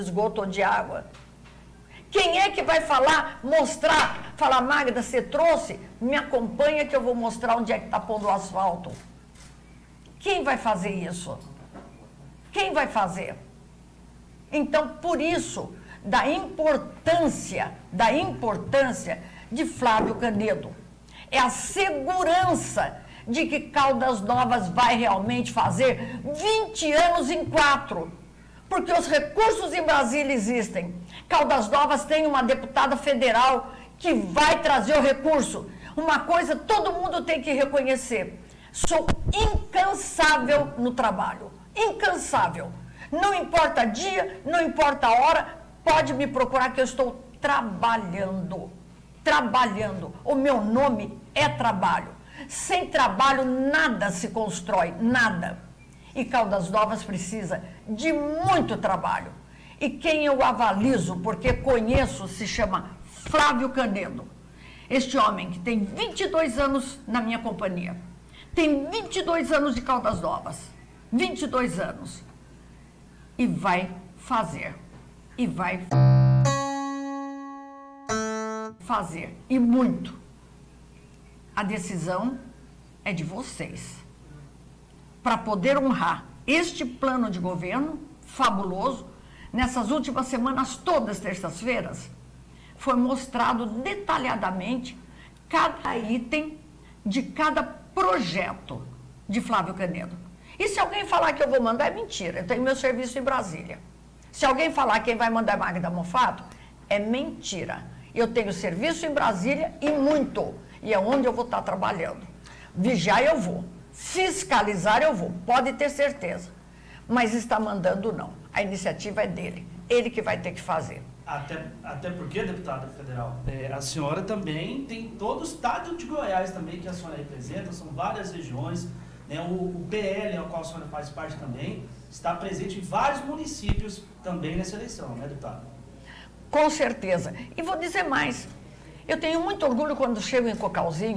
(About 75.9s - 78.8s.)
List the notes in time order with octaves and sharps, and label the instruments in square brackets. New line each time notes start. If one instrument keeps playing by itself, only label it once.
[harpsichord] C2
C#4
A3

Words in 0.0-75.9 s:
esgoto ou de água. Quem é que vai falar, mostrar, falar, Magda, você trouxe? Me acompanha que eu vou mostrar onde é que está pondo o asfalto. Quem vai fazer isso? Quem vai fazer? Então, por isso, da importância, da importância de Flávio Canedo. É a segurança de que Caldas Novas vai realmente fazer 20 anos em quatro. Porque os recursos em Brasília existem. Caldas Novas tem uma deputada federal que vai trazer o recurso. Uma coisa todo mundo tem que reconhecer. Sou incansável no trabalho. Incansável. Não importa dia, não importa hora, pode me procurar que eu estou trabalhando. Trabalhando. O meu nome é trabalho. Sem trabalho nada se constrói, nada. E Caldas Novas precisa de muito trabalho. E quem eu avalizo, porque conheço, se chama Flávio Canedo. Este homem que tem 22 anos na minha companhia. Tem 22 anos de Caldas Novas. 22 anos e vai fazer. E vai